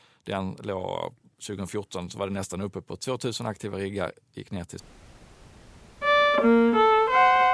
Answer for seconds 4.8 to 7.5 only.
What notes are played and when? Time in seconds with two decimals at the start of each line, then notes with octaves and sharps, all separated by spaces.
6.04 D5
6.41 A#3
6.76 A4
7.10 C5 F#5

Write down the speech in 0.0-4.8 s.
den låg 2014 så var det nästan uppe på 2000 aktiva riggar, gick ner till